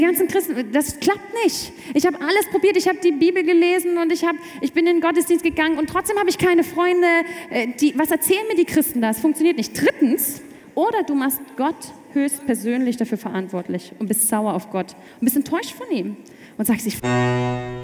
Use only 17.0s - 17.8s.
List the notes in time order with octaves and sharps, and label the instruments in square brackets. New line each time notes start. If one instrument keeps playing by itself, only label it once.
[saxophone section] B2